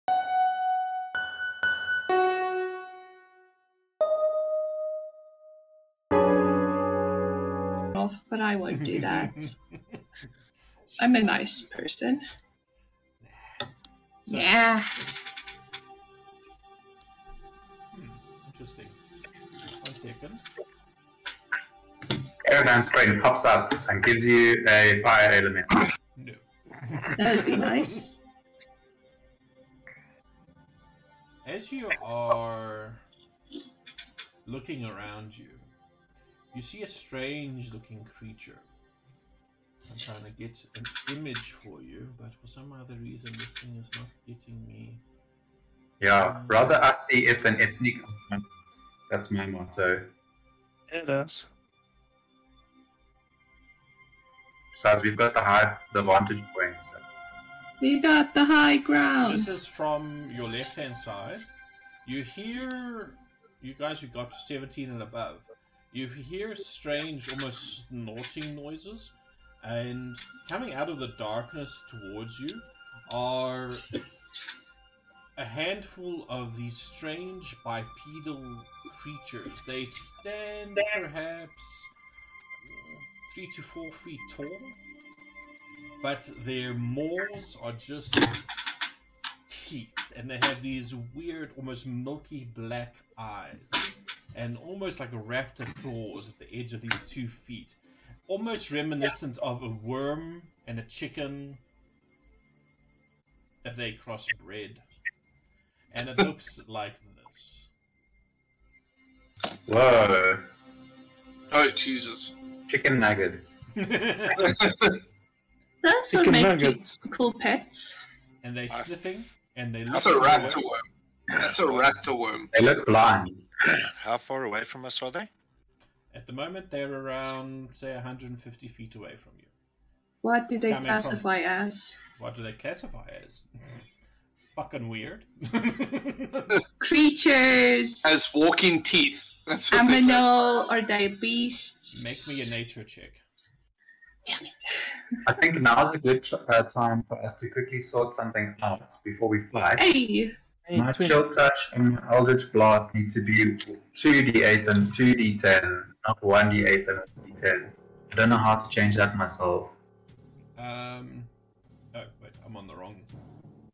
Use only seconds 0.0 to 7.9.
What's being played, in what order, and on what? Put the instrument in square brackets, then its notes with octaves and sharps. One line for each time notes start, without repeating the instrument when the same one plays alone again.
[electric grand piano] F#5
F#6
F#6
F#4
[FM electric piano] D#5
[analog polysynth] F#2 B4 G#5 [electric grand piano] D4 G#4 C#5